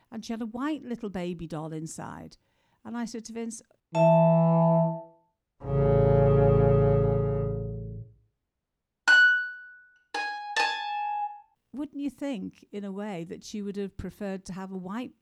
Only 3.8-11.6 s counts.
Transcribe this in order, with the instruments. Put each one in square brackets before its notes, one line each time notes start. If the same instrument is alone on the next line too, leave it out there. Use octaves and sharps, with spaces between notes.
[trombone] E3 [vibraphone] E5 A5
[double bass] A1 C#3
[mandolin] F#6
G#5
G#5 A5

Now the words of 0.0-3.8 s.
and she had a white little baby doll inside, and I said to Vince,